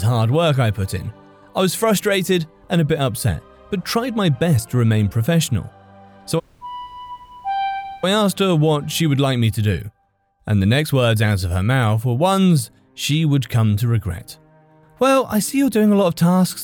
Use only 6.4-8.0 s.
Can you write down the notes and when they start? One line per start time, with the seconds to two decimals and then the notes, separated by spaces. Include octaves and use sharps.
6.62 B5
7.45 G5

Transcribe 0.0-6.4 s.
hard work I put in. I was frustrated and a bit upset, but tried my best to remain professional. So